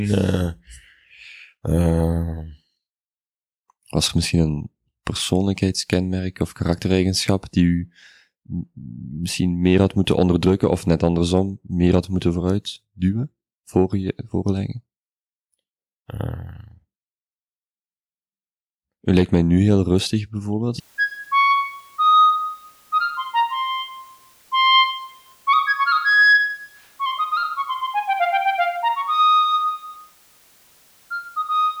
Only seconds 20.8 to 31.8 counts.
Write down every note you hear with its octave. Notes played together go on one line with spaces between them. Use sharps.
G#6
C#6
D#6
D#6
F6
C6
A#5
C6
C6
C#6
D#6
G#6
C#6
F6
D#6
G#6
C#6
C6
D#6
D#6
F6
D#6
C#6
C6
C6
G#5
G5
F5
G5
G5
F5
A#5
C#6
D#6
F6
D#6
D#6